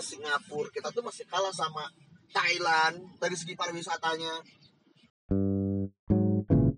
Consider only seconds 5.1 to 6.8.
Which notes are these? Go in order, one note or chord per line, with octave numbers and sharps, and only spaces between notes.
G2
G#2 F#3
G#1 A#2 C#3 E3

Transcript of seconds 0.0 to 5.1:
Singapura kita tuh masih kalah sama Thailand dari segi pariwisatanya